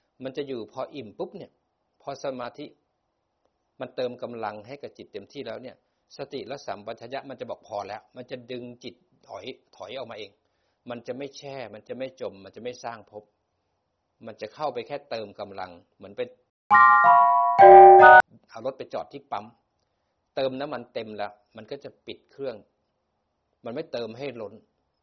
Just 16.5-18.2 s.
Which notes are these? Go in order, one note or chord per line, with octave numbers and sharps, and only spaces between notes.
G#5 C6 D6 F6 A#6
F5 B5 C#6
F#4 D5 D#5 F5 G5
D5 D#5 F#5 A#5 D#6 F#6